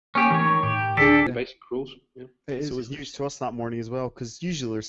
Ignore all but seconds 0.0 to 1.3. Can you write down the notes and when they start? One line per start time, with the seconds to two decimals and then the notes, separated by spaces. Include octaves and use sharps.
0.15 A#3 C#4 G4
0.30 D#3 E3 A3 C#5
0.63 A2 G4
0.97 C#2 D3 D4 G#4 A4 D5 B6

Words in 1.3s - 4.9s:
the basic rules. Yeah. it is, So it was news to us that morning as well, because usually there's